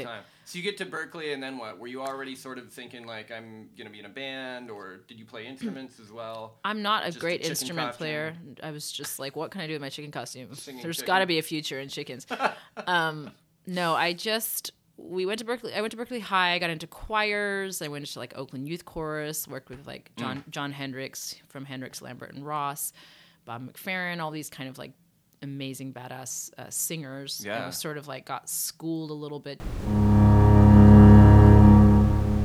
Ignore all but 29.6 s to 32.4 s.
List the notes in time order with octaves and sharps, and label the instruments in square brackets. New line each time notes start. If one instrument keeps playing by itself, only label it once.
[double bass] C#2 G#2